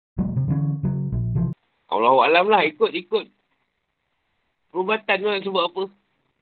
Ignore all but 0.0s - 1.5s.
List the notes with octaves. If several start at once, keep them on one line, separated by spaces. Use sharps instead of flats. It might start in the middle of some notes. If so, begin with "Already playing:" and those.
E1 F#3 G#3 A#3
C3
D3 E3 B3 C#4
C#3 F#3
A#1
C3 E3 F3